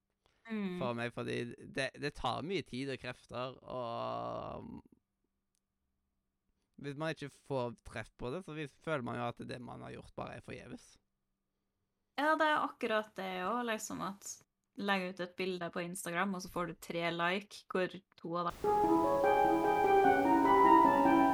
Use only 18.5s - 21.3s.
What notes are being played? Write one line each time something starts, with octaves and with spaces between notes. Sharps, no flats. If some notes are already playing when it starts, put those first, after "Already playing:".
G#4
E4
C#5
G#4 G5
E4
G#4 G5
G4 G5
C#4 F#5
E4 A#5
G4 B5
B5
E4 A#5
C#4 A5
E4 G5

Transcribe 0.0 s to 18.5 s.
Mm. for meg, fordi det, det tar mye tid og krefter, og Hvis man ikke får treff på det, så føler man jo at det man har gjort, bare er forgjeves. Ja, det er akkurat det òg, liksom at legge ut et bilde på Instagram, og så får du tre like, hvor to av